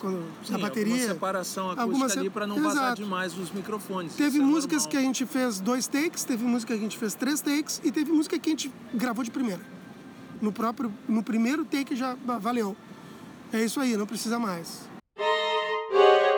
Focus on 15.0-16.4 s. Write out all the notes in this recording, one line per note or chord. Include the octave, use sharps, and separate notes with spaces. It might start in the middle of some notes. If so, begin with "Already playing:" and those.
A4 D#5 A#5 C6
G4 G#4 C5 C#5 D#5 F#5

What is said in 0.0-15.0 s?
Quando Sim, a bateria. Alguma separação acústica alguma se... ali para não Exato. vazar demais os microfones. Teve é músicas é que a gente fez dois takes, teve música que a gente fez três takes e teve música que a gente gravou de primeira. No próprio, no primeiro take já valeu. É isso aí, não precisa mais.